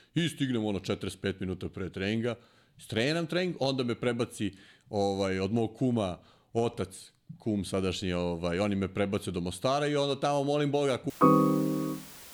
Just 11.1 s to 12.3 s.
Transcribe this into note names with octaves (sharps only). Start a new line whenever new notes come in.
D#3 G3 C4 B4 C#6 D#6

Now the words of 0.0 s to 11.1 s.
i stignem ono 45 minuta pre treninga, strenam trening, onda me prebaci ovaj, od mog kuma otac, kum sadašnji, ovaj, oni me prebacio do Mostara i onda tamo molim Boga, ako